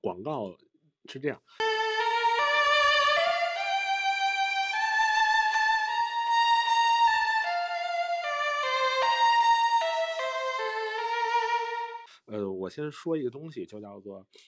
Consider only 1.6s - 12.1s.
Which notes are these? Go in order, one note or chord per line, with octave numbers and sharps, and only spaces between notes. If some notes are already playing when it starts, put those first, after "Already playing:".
Already playing: A4
A#4
D5
F5
G5
A5
A5
A#5
A#5
A#5
A5
F5
D5
C5
A#5
A#5
E5
C5
A4
A#4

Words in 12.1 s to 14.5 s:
呃，我先说一个东西，就叫做